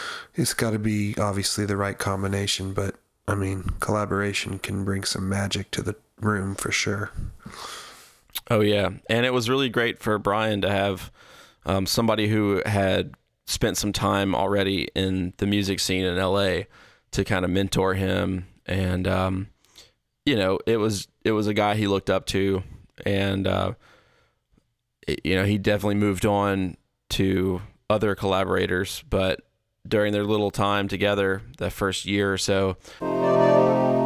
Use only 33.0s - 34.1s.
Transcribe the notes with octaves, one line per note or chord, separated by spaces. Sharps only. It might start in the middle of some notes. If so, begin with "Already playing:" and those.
Already playing: C3 F3 A3 D#4 C5
D5
D5
G4
A4
G4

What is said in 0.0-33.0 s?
it's got to be obviously the right combination, but I mean, collaboration can bring some magic to the room for sure. Oh yeah, and it was really great for Brian to have um, somebody who had spent some time already in the music scene in LA to kind of mentor him, and um, you know, it was it was a guy he looked up to, and uh, it- you know, he definitely moved on to other collaborators, but during their little time together, the first year or so,